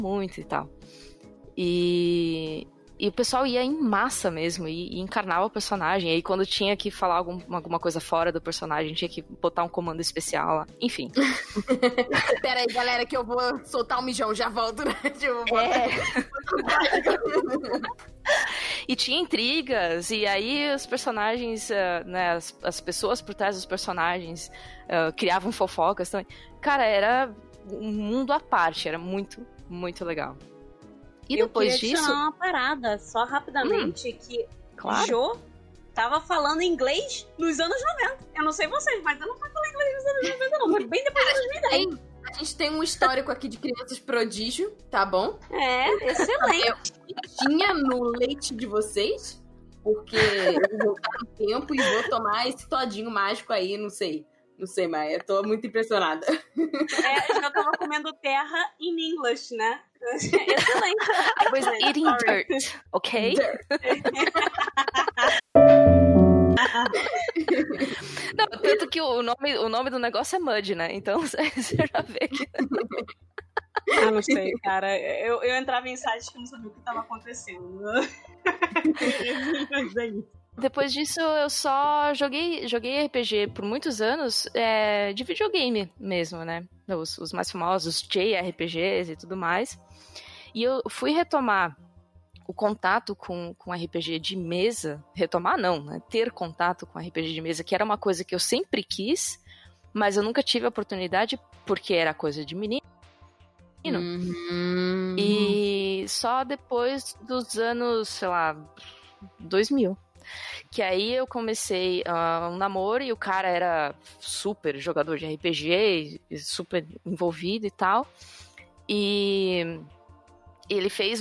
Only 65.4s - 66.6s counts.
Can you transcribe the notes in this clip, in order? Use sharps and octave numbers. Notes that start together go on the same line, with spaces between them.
C#3 D5 E5
F2
F#3